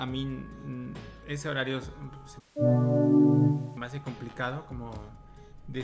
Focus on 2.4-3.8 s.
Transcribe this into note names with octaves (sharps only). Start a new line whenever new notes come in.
B2 D3 D4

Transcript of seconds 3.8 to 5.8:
me hace complicado, como de